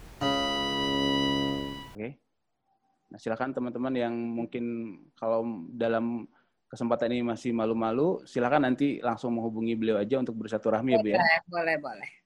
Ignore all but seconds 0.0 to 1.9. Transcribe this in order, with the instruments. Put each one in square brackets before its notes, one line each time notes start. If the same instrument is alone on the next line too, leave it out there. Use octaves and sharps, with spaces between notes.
[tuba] C#2 [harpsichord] C#3 [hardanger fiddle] B5